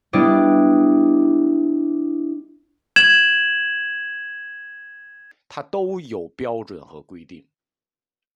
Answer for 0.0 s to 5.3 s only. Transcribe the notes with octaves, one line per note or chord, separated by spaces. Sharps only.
G3 B3 D4 E4 D5 D#5
G#6 E7 F#7